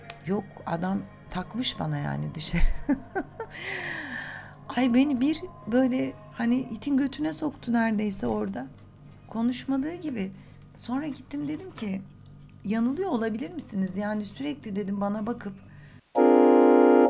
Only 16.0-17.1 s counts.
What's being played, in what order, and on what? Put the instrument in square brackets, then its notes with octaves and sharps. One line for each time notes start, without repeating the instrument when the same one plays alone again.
[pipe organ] C4 D4 F4 G#4 A#4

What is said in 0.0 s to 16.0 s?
Yok adam takmış bana yani dışarı. Ay beni bir böyle hani itin götüne soktu neredeyse orada. Konuşmadığı gibi. Sonra gittim dedim ki yanılıyor olabilir misiniz? Yani sürekli dedim bana bakıp